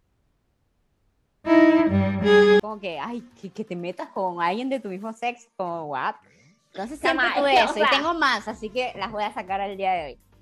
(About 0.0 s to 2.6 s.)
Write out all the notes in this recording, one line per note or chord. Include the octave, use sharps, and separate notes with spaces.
D#4 E4
G2 G3
G3 G#4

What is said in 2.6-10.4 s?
Como que, ay, que, que te metas con alguien de tu mismo sexo, como, what? Entonces siempre es tuve o eso sea- y tengo más, así que las voy a sacar el día de hoy.